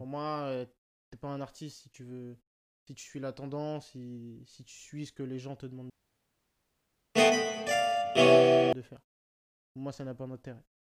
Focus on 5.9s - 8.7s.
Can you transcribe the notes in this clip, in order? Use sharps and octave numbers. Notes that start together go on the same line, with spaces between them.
A3 B3 B4 C5 D#5 G5
B5
D5 F5
C3 E3 B3 C#4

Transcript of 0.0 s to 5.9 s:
Pour moi, euh, t'es pas un artiste si tu veux, si tu suis la tendance, si, si tu suis ce que les gens te demandent